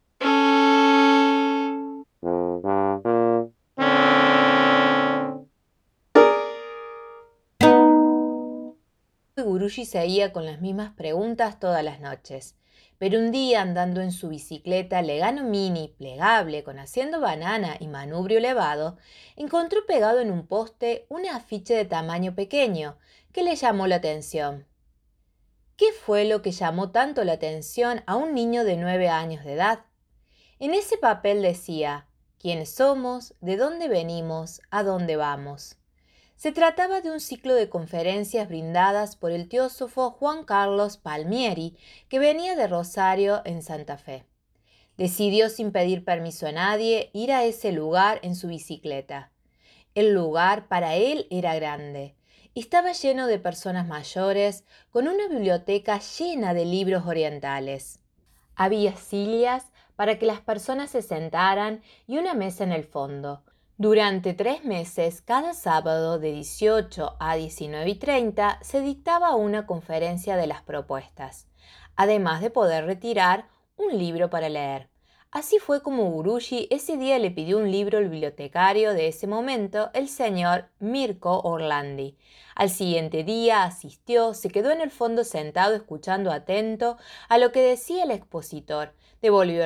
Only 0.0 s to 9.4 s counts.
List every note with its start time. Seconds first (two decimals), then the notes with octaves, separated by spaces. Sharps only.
0.21 C#4 A4
2.23 F2
2.64 G2
3.05 A#2
3.79 A#2 D3 C4 C#4
6.15 G#4 A#4 D5
7.61 B3 D#4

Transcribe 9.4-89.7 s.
y Guruji seguía con las mismas preguntas todas las noches. Pero un día, andando en su bicicleta Legano Mini, plegable, con haciendo banana y manubrio elevado, encontró pegado en un poste un afiche de tamaño pequeño que le llamó la atención. ¿Qué fue lo que llamó tanto la atención a un niño de nueve años de edad? En ese papel decía quiénes somos, de dónde venimos, a dónde vamos. Se trataba de un ciclo de conferencias brindadas por el teósofo Juan Carlos Palmieri, que venía de Rosario, en Santa Fe. Decidió sin pedir permiso a nadie ir a ese lugar en su bicicleta. El lugar para él era grande. Estaba lleno de personas mayores, con una biblioteca llena de libros orientales. Había sillas para que las personas se sentaran y una mesa en el fondo. Durante tres meses, cada sábado de 18 a 19 y 30 se dictaba una conferencia de las propuestas, además de poder retirar un libro para leer. Así fue como Guruji ese día le pidió un libro al bibliotecario de ese momento, el señor Mirko Orlandi. Al siguiente día asistió, se quedó en el fondo sentado escuchando atento a lo que decía el expositor, devolvió